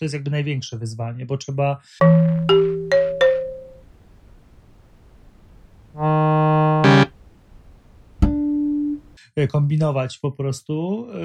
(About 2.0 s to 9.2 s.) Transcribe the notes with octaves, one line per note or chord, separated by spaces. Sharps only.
E3
G4
C#5
C5
D#3
C#3 G3
D4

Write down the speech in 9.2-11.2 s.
e, kombinować po prostu.